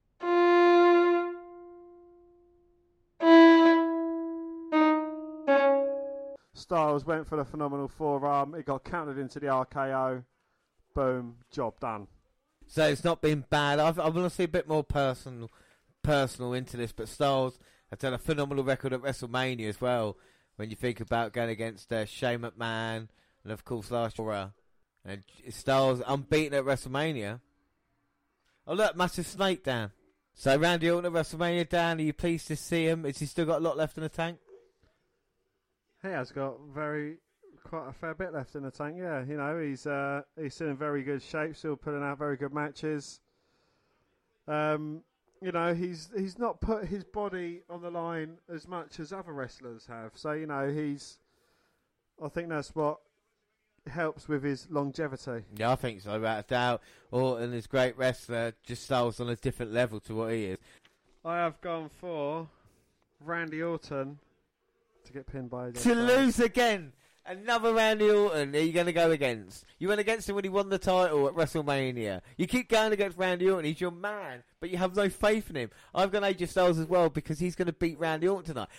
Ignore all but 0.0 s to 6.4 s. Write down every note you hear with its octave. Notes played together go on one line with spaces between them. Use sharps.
F4
E4
D#4
C#4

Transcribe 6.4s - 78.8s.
Styles went for the phenomenal forearm. It got counted into the RKO. Boom, job done. So it's not been bad. I've, I want to see a bit more personal, personal into this. But Styles has done a phenomenal record at WrestleMania as well. When you think about going against uh, Shane McMahon and of course last year, uh, and Styles unbeaten at WrestleMania. Oh look, massive snake down. So Randy Orton at WrestleMania, Dan, are you pleased to see him? Has he still got a lot left in the tank? He has got very quite a fair bit left in the tank. Yeah, you know he's uh, he's still in very good shape. Still putting out very good matches. Um, you know he's he's not put his body on the line as much as other wrestlers have. So you know he's. I think that's what helps with his longevity. Yeah, I think so, without a doubt. Oh, Orton is a great wrestler, just Styles on a different level to what he is. I have gone for Randy Orton to get pinned by To lose again! Another Randy Orton. Are you going to go against? You went against him when he won the title at WrestleMania. You keep going against Randy Orton. He's your man, but you have no faith in him. I've got AJ Styles as well because he's going to beat Randy Orton tonight.